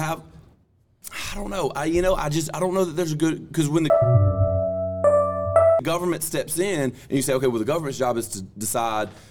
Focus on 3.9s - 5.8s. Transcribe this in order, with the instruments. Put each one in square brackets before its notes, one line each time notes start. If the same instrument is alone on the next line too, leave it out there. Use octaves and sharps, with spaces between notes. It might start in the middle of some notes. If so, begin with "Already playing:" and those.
Already playing: [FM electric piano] D5 E5
[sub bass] B2
G2
F#2
F#2
[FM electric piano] D5
E5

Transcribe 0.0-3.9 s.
have I don't know. I you know I just I don't know that there's a good because when the